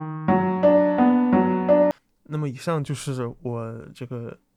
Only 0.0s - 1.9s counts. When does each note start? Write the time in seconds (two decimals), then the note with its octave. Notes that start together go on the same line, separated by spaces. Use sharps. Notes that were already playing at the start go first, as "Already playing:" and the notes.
Already playing: D#3
0.28 F#3
0.63 D4
0.98 B3
1.33 F#3
1.69 D4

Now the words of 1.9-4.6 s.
那么以上就是我这个